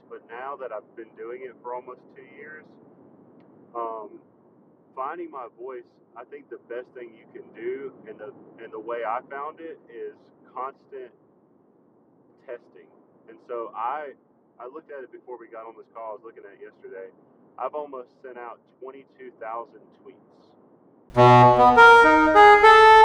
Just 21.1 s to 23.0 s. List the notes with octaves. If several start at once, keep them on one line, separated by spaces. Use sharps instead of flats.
B2
B3
A#4
D#4
G#4
A4